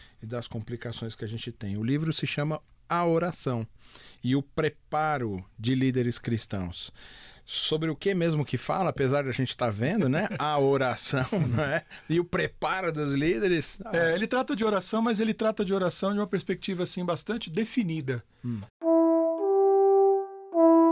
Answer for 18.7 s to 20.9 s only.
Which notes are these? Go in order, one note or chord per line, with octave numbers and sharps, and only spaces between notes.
E4
G4
E4